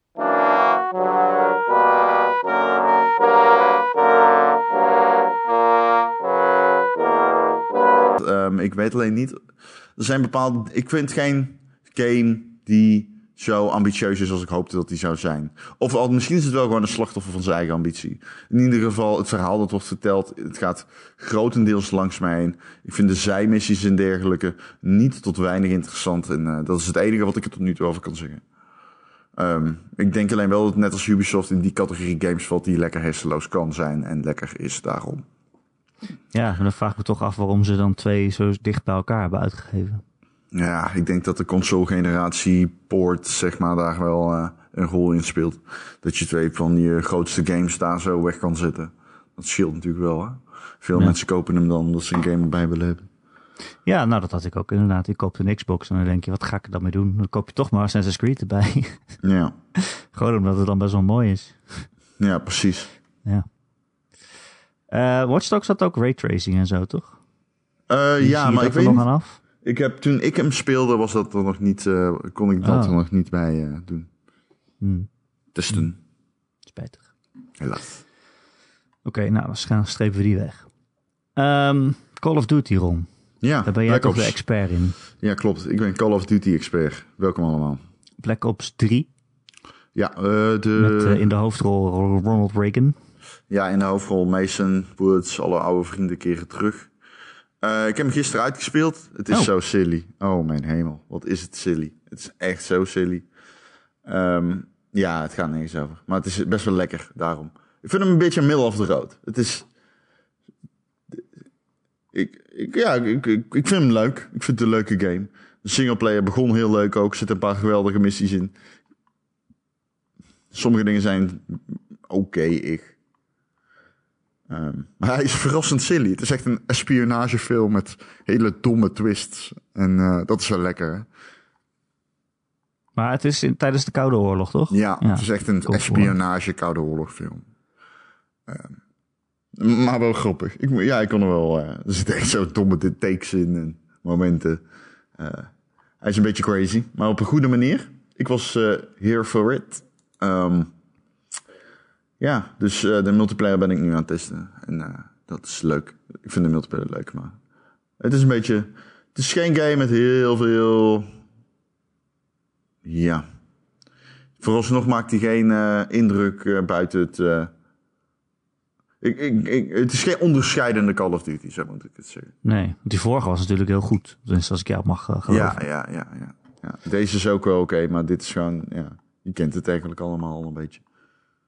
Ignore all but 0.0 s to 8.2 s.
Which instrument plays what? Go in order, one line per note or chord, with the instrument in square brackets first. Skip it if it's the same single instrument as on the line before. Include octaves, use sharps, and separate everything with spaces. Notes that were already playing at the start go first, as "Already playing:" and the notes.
[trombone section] F#2 E3 A#3 D4
F#4
G2 D3 F#3
A#4
B2 G3 A#3 B4
B4
F#2 D3 A#3 A#4
A#4
G2 F#3 A#3 A#4
B4
F#2 D3 A#3 A#4
A#4
G2 F#3 A#3
A#2 A#3
F#2 C#3 F#3 B4
E2 B2 A#3 A#4
A#4
G2 F#3 A#3 B4